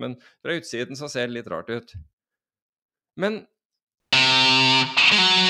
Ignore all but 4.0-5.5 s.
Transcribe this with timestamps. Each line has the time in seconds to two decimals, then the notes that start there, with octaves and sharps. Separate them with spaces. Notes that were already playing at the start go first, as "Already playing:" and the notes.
4.13 C3
5.12 G#3
5.18 F#3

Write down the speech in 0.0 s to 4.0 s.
men fra utsiden så ser det litt rart ut. Men